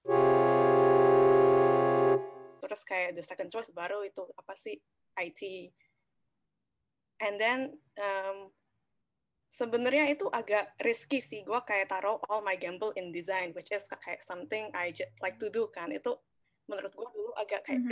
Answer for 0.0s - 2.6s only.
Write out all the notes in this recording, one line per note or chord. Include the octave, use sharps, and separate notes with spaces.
C3 F4 G4 G#4 C#5